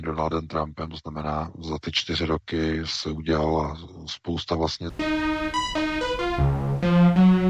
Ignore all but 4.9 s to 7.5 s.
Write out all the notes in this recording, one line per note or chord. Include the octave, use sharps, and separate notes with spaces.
D#4
B5
D#4
B4
F4
C#2
F3
F#3